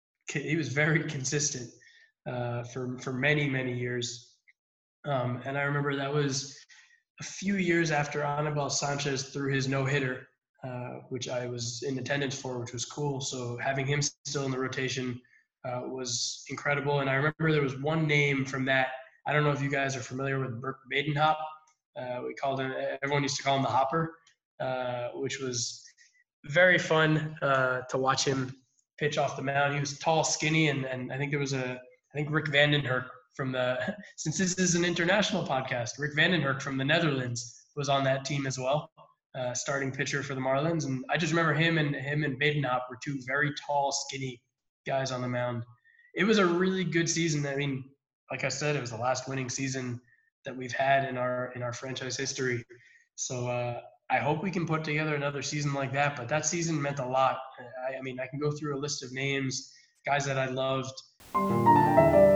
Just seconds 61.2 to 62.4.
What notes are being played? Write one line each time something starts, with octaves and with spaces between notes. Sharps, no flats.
G3 C6
A#2
D3 A#5
A5
D3
G5
E2 E5
G3 D5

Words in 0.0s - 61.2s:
He was very consistent uh, for for many many years. Um, and I remember that was a few years after Anibal Sanchez threw his no hitter, uh, which I was in attendance for, which was cool. So having him still in the rotation uh, was incredible. And I remember there was one name from that. I don't know if you guys are familiar with Burke Badenhop. Uh, we called him. Everyone used to call him the Hopper, uh, which was very fun uh, to watch him pitch off the mound. He was tall, skinny, and, and I think there was a I think Rick VandenHurk from the, since this is an international podcast, Rick VandenHurk from the Netherlands was on that team as well, uh, starting pitcher for the Marlins. And I just remember him and him and Badenhop were two very tall, skinny guys on the mound. It was a really good season. I mean, like I said, it was the last winning season that we've had in our in our franchise history. So uh, I hope we can put together another season like that. But that season meant a lot. I, I mean, I can go through a list of names, guys that I loved